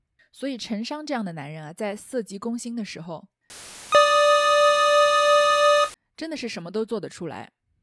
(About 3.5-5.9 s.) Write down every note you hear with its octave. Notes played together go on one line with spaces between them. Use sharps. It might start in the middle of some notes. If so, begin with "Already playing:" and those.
D5 D#6